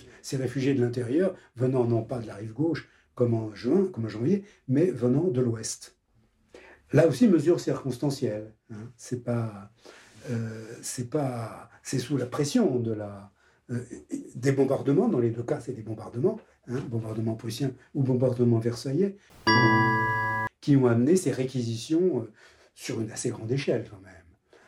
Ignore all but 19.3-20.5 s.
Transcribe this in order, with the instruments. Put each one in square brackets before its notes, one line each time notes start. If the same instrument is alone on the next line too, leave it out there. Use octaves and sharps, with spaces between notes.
[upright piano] A2 [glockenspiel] B5 D6 G#6 B6
[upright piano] B2
A2